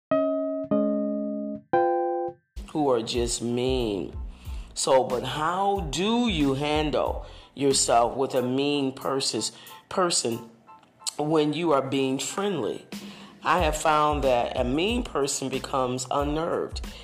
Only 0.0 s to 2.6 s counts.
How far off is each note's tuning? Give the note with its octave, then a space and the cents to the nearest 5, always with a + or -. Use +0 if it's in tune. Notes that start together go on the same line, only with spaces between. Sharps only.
C#4 +0 D#5 +30
G#3 +35 C#4 +15 D#5 -15
F4 +0 B4 +45 G5 +0